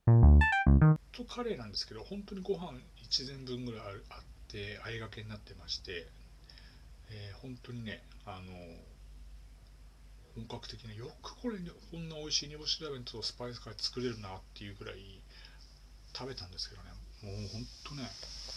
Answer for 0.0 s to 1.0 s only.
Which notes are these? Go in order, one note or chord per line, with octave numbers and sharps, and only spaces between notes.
A#2
D2
A5
G5
C#2
D#3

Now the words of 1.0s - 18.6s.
トカレーなんですけど本当にご飯1膳分ぐらいあってあいがけになってまして、えー、本当にねあの本格的によくこれこんな美味しい煮干しラーメンとスパイスカレー作れるなっていうぐらい食べたんですけどね。もうほんとね